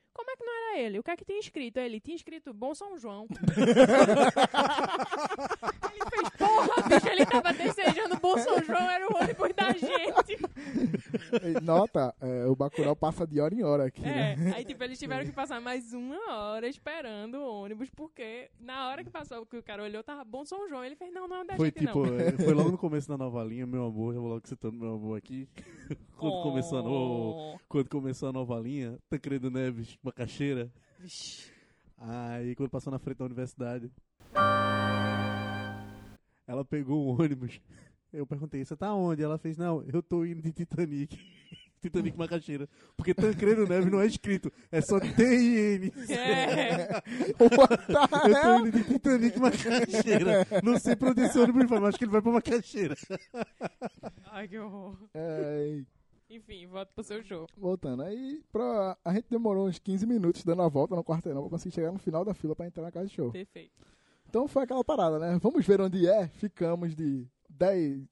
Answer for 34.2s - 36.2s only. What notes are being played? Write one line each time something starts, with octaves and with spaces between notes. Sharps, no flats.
G#2 C3 D5 G5 D6 F6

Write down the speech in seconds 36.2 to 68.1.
ela pegou um ônibus. Eu perguntei, você tá onde? Ela fez, não, eu tô indo de Titanic. Titanic Macaxeira. Porque Tancredo Neves não é escrito, é só T-I-N. É. Eu tô indo de Titanic Macaxeira. Não sei pra onde esse ônibus vai, mas acho que ele vai pra Macaxeira. Ai, que horror. É, Enfim, volta pro seu show. voltando, aí pra, a gente demorou uns 15 minutos dando a volta no quarteirão pra conseguir chegar no final da fila pra entrar na casa de show. Perfeito. Então foi aquela parada, né? Vamos ver onde é. Ficamos de 10,